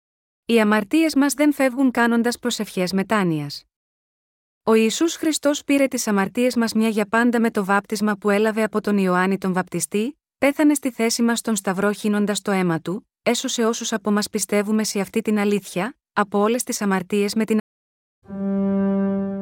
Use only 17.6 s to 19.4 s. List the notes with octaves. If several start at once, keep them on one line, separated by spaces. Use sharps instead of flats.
G3